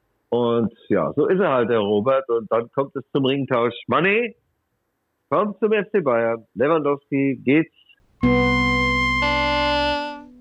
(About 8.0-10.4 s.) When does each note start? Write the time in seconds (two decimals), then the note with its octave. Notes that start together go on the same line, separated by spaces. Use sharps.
8.23 C2 B3 C6
9.22 D4